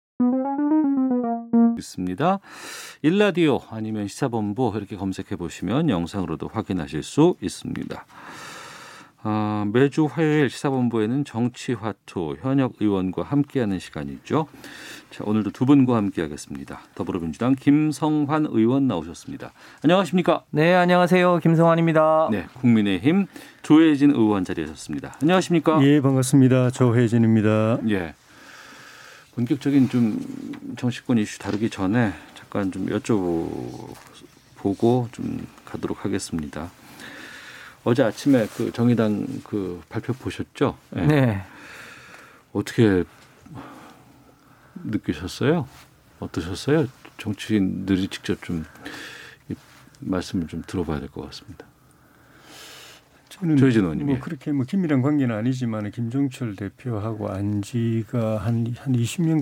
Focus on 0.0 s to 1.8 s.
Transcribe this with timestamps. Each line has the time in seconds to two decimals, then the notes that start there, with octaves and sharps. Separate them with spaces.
0.20 B3
0.32 C4
0.45 C#4
0.58 D4
0.71 D#4
0.84 C#4
0.97 C4
1.10 B3
1.24 A#3
1.53 A#3